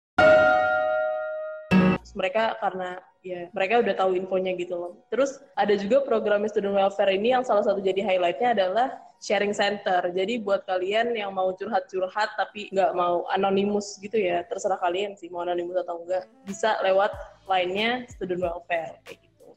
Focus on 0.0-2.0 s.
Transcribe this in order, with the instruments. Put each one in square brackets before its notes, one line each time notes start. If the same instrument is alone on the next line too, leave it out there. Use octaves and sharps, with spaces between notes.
[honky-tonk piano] D#5 F6 [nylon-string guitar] F#5
[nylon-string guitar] D#2 F#3 [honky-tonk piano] E7